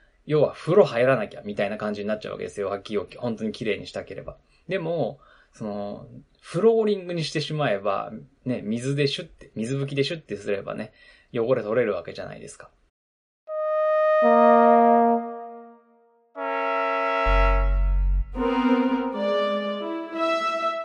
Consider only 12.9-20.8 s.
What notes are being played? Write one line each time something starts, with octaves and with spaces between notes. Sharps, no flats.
D#5
A#3
C#4 A#4 E5
F#1
B3 C4 A#4
G#3 D5
E4
E5